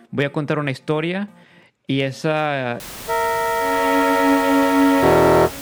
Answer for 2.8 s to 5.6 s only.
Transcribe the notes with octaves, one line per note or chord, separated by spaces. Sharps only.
A#4 E5
C#4
E2 B2